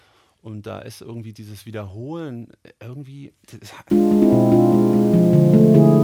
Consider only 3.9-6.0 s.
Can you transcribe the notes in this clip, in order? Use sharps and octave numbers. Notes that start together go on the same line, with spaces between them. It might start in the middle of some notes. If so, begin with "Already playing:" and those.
G#3 D4 F4
G#3
C4 E4
B2
B2 D4 F4
G#3
G#3
F3
D3
A3
D3 E4 G#4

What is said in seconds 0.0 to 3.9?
Und da ist irgendwie dieses Wiederholen irgendwie, das